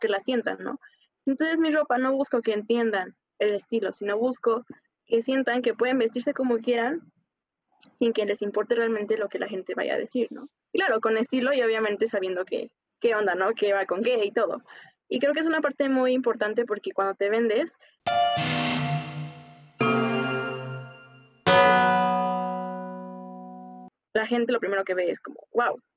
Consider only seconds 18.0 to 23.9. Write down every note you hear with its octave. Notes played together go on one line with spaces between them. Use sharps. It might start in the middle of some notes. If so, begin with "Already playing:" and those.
D5 F5
D#3 B3
C3 A#3 A4 C#6 F6
F#3 B3